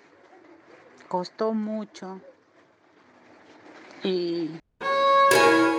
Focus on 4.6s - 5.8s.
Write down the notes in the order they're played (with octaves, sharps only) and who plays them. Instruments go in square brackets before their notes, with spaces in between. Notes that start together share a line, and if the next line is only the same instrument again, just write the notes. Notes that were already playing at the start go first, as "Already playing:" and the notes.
[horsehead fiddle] C#5
[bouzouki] E4 A#4 G#5